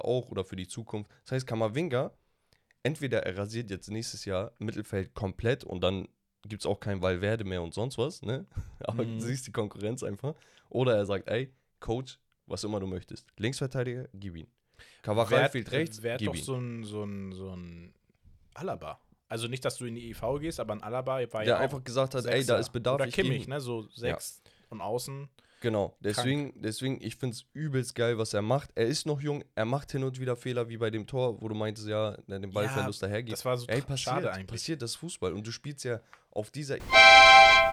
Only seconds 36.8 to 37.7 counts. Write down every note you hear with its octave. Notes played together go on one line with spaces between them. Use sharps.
E5 G5 C6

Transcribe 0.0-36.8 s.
auch oder für die Zukunft. Das heißt, Kamavinga, entweder er rasiert jetzt nächstes Jahr Mittelfeld komplett und dann gibt es auch kein Valverde mehr und sonst was, ne? Aber Mhm. du siehst die Konkurrenz einfach. Oder er sagt, ey, Coach, was immer du möchtest. Linksverteidiger, gib ihn. Cavachal Wäre fehlt rechts, wär gib doch ihn. so ein, so, ein, so ein Alaba. Also nicht, dass du in die EV gehst, aber ein Alaba war der ja auch einfach gesagt hat, ey, Sechser. da ist Bedarf. Oder Kimmich, ne? So sechs und außen. Genau, deswegen, deswegen ich finde es übelst geil, was er macht. Er ist noch jung, er macht hin und wieder Fehler, wie bei dem Tor, wo du meintest, ja, der den Ballverlust dahergeht. Das war so Ey, passiert, schade eigentlich. passiert das Fußball. Und du spielst ja auf dieser